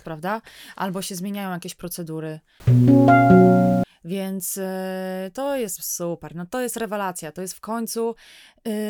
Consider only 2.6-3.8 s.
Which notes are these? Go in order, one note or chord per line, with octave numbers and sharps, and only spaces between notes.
B2
C#4
F5
F#3